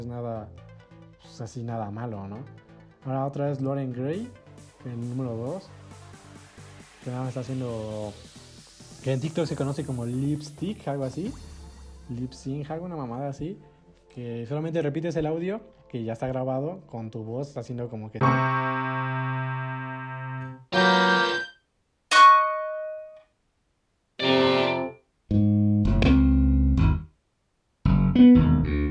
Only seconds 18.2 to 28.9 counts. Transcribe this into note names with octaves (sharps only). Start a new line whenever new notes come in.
C3 C#6
F#3 A#3 F4 B4 A#5 G6
D#5 C#6 F#6
F2 C3 G4 D5 A#5
G#2
F#1 A2
C#2 C4
G1 D#2
F#1
B3
E1 D#2
D2